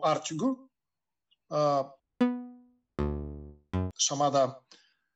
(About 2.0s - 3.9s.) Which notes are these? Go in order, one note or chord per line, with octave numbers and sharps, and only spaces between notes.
B3
D2
F#2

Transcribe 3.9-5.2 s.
chamada